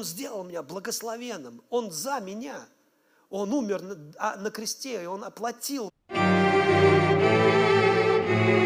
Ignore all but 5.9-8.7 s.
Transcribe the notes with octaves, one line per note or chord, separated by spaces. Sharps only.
G2 D#3 F#3 F4 G4
G2 D#3 F#3
A2 E3 G4 A4
A2 F3
A2 F3 F#4 G#4